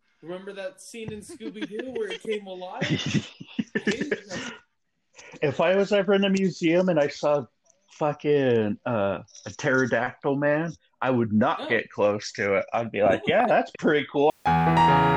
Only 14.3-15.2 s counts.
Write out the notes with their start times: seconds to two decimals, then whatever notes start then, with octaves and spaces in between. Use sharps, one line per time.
14.46 E2 G#5
14.66 E3
14.77 A#5
14.88 C#3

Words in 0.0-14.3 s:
Remember that scene in Scooby Doo where it came alive? I hated that. if I was ever in a museum and I saw fucking uh, a pterodactyl man, I would not get close to it. I'd be like, yeah, that's pretty cool.